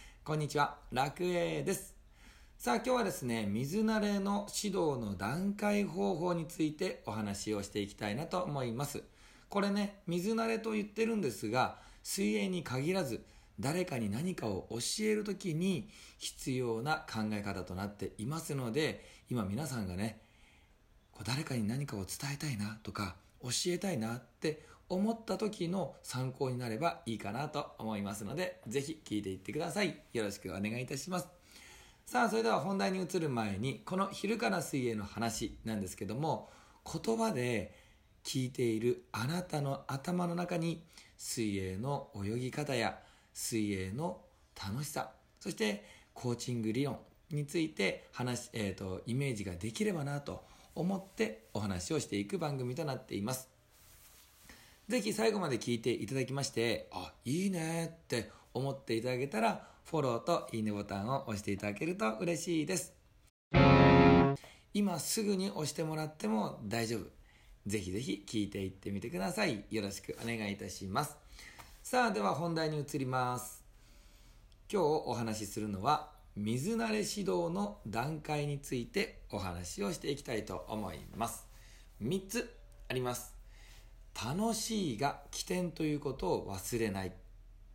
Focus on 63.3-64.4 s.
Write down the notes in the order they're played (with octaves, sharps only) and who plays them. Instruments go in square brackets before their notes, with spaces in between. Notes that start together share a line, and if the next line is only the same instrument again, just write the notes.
[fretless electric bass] F#1 C2 [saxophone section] C#3 [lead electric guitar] F3 C4